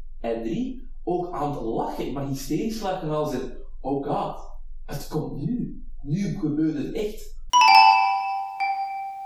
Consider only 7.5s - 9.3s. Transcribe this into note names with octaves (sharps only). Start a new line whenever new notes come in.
B5
A5
G5
A5
G5